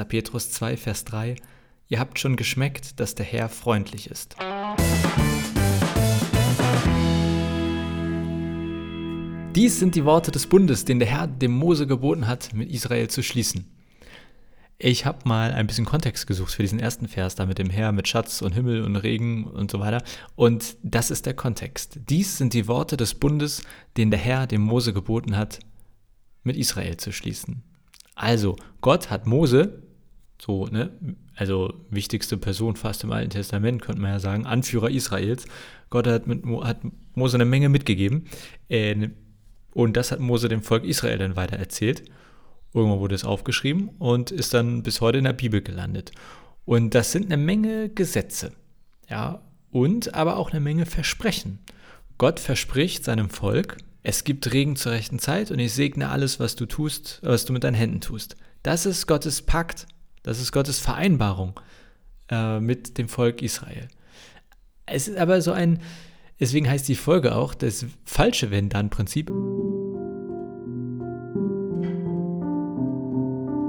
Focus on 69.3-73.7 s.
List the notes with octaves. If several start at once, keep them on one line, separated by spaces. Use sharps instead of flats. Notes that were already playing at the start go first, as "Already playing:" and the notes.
Already playing: B2 G3
G3
F4
F4
B2
F4
G3
F3
F3
D4
C3
C3
D4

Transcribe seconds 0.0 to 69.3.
Petrus 2, Vers 3. Ihr habt schon geschmeckt, dass der Herr freundlich ist. Dies sind die Worte des Bundes, den der Herr dem Mose geboten hat, mit Israel zu schließen. Ich habe mal ein bisschen Kontext gesucht für diesen ersten Vers, da mit dem Herr, mit Schatz und Himmel und Regen und so weiter. Und das ist der Kontext. Dies sind die Worte des Bundes, den der Herr dem Mose geboten hat, mit Israel zu schließen. Also, Gott hat Mose, so, ne, also wichtigste Person fast im Alten Testament, könnte man ja sagen, Anführer Israels. Gott hat, mit, hat Mose eine Menge mitgegeben. Äh, und das hat Mose dem Volk Israel dann weiter erzählt. Irgendwann wurde es aufgeschrieben und ist dann bis heute in der Bibel gelandet. Und das sind eine Menge Gesetze. Ja, und aber auch eine Menge Versprechen. Gott verspricht seinem Volk, es gibt Regen zur rechten Zeit und ich segne alles, was du tust, was du mit deinen Händen tust. Das ist Gottes Pakt, das ist Gottes Vereinbarung äh, mit dem Volk Israel. Es ist aber so ein, Deswegen heißt die Folge auch das falsche Wenn-Dann-Prinzip.